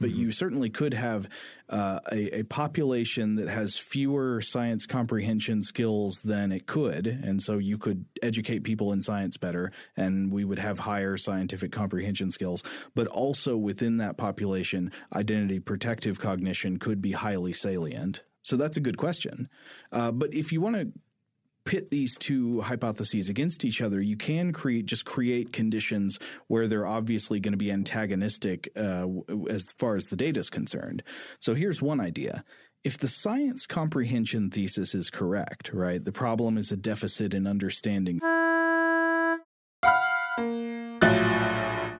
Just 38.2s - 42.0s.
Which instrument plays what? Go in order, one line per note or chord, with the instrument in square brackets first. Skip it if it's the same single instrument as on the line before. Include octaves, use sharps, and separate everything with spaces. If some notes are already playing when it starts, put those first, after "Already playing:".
[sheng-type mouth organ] E4
[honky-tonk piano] F5 F#5 B5 F6
A#3
A#1 A2 F#3 F4 F#6 A6